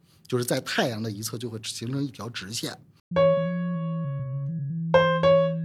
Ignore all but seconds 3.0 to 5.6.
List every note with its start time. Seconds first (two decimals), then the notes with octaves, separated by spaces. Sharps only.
3.11 F3
3.16 E3 C#5
3.37 E3
3.45 F3
3.75 E3
4.05 C#3
4.19 C3
4.33 C#3
4.49 E3
4.59 C#3
4.70 E3
4.94 C5
5.23 C#5